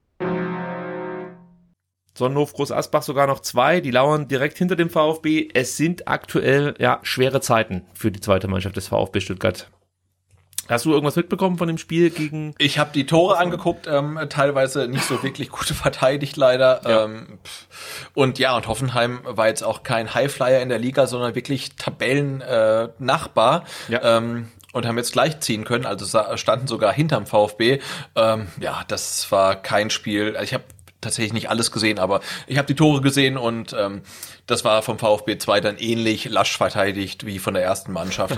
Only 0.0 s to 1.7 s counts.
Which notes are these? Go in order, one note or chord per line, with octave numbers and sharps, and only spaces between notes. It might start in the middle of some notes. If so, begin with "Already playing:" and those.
G#2 C3 F3 F#3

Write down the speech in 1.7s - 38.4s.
Sonnenhof Groß Asbach sogar noch zwei. Die lauern direkt hinter dem VfB. Es sind aktuell ja schwere Zeiten für die zweite Mannschaft des VfB Stuttgart. Hast du irgendwas mitbekommen von dem Spiel gegen? Ich habe die Tore angeguckt, ähm, teilweise nicht so wirklich gut verteidigt leider. Ja. Ähm, und ja, und Hoffenheim war jetzt auch kein Highflyer in der Liga, sondern wirklich Tabellennachbar. Äh. Ja. ähm, und haben jetzt gleich ziehen können, also standen sogar hinterm VfB. Ähm, ja, das war kein Spiel. Also ich habe tatsächlich nicht alles gesehen, aber ich habe die Tore gesehen und ähm, das war vom VfB 2 dann ähnlich lasch verteidigt wie von der ersten Mannschaft.